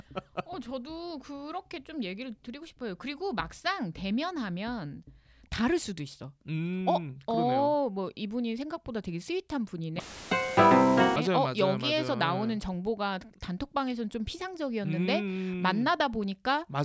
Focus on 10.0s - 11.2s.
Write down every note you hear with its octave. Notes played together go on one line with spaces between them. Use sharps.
C5 F#5
G3 B3 E4
C3
A#3 F#4 F#5